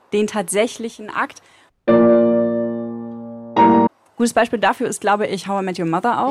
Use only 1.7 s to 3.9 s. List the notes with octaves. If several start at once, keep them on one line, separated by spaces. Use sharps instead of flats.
A#2 F3 A#3 D5
A2 G3 A#3 A#5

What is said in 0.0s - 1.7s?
den tatsächlichen Akt.